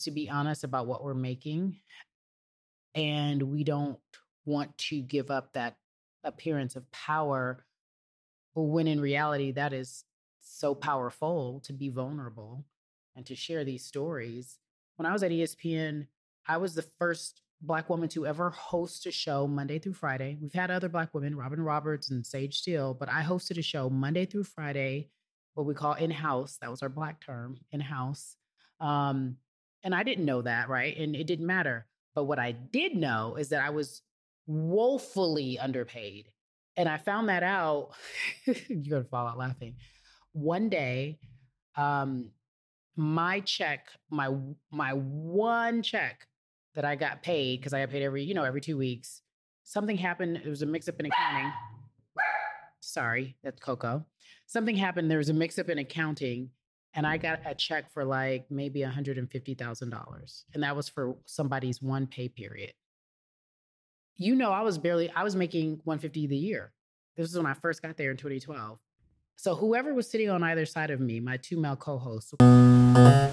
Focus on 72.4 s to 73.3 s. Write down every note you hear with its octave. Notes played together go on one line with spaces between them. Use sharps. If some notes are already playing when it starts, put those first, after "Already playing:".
Already playing: B2
B2
C#3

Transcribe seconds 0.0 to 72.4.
to be honest about what we're making, and we don't want to give up that appearance of power when in reality that is so powerful to be vulnerable and to share these stories. When i was at espn i was the first black woman to ever host a show monday through friday. We've had other black women robin roberts and sage steele but i hosted a show monday through friday what we call in-house that was our black term in-house um, and i didn't know that right and it didn't matter but what i did know is that i was woefully underpaid. And I found that out. you're going to fall out laughing. One day, um, my check, my my one check that I got paid because I got paid every you know every two weeks. Something happened. It was a mix up in accounting. Sorry, that's Coco. Something happened. There was a mix up in accounting, and I mm. got a check for like maybe $150,000. And that was for somebody's one pay period you know, I was barely, I was making 150 the year. This was when I first got there in 2012. So whoever was sitting on either side of me, my two male co-hosts,